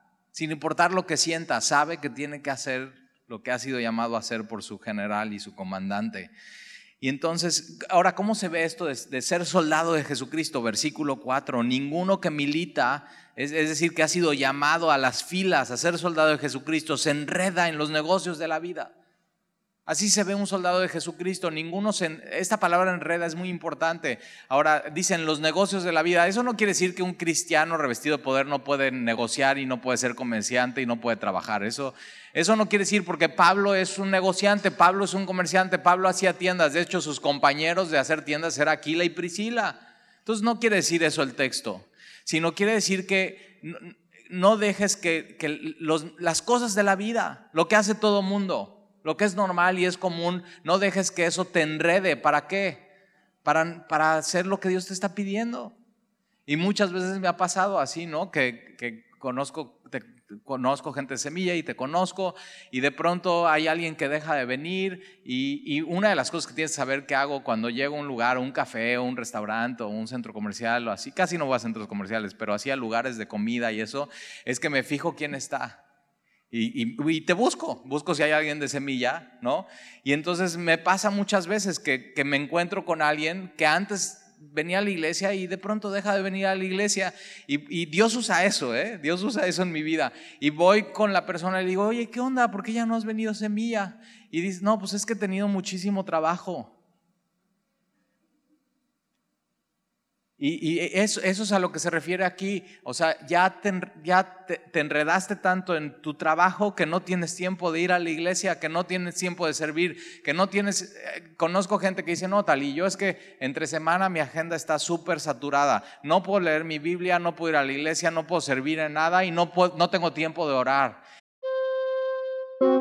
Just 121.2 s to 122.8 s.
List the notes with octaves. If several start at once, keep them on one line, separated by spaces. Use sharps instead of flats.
C5
C4 F#4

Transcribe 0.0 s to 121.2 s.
sin importar lo que sienta, sabe que tiene que hacer lo que ha sido llamado a hacer por su general y su comandante. Y entonces, ahora, ¿cómo se ve esto de, ser soldado de Jesucristo? Versículo 4, ninguno que milita, es, es, decir, que ha sido llamado a las filas a ser soldado de Jesucristo, se enreda en los negocios de la vida. Así se ve un soldado de Jesucristo. Ninguno se, esta palabra enreda es muy importante. Ahora dicen los negocios de la vida. Eso no quiere decir que un cristiano revestido de poder no puede negociar y no puede ser comerciante y no puede trabajar. Eso, eso no quiere decir porque Pablo es un negociante, Pablo es un comerciante, Pablo hacía tiendas. De hecho, sus compañeros de hacer tiendas eran Aquila y Priscila. Entonces no quiere decir eso el texto, sino quiere decir que no, dejes que, que las cosas de la vida, lo que hace todo mundo, lo que es normal y es común, no dejes que eso te enrede. ¿Para qué? Para, para hacer lo que Dios te está pidiendo. Y muchas veces me ha pasado así, ¿no? Que, que conozco, conozco gente de semilla y te conozco y de pronto hay alguien que deja de venir y, y, una de las cosas que tienes que saber que hago cuando llego a un lugar, un café, o un restaurante o un centro comercial o así, casi no voy a centros comerciales, pero así a lugares de comida y eso, es que me fijo quién está. Y, te busco, busco si hay alguien de semilla, ¿no? Y entonces me pasa muchas veces que, me encuentro con alguien que antes venía a la iglesia y de pronto deja de venir a la iglesia. Y, Dios usa eso, ¿eh? Dios usa eso en mi vida. Y voy con la persona y le digo, oye, ¿qué onda? ¿Por qué ya no has venido a semilla? Y dice, no, pues es que he tenido muchísimo trabajo. Y, eso, es a lo que se refiere aquí. O sea, ya, te, enredaste tanto en tu trabajo que no tienes tiempo de ir a la iglesia, que no tienes tiempo de servir, que no tienes... Eh, conozco gente que dice, no, tal, y yo es que entre semana mi agenda está súper saturada. No puedo leer mi Biblia, no puedo ir a la iglesia, no puedo servir en nada y no, no tengo tiempo de orar.